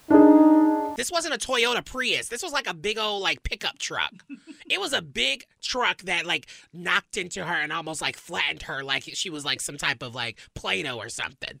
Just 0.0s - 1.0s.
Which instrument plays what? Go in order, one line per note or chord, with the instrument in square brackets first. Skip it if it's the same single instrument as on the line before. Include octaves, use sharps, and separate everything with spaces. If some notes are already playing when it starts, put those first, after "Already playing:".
[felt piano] D4 G#4 [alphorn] D#4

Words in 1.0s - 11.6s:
This wasn't a Toyota Prius. This was like a big old like pickup truck. it was a big truck that like knocked into her and almost like flattened her, like she was like some type of like Play-Doh or something.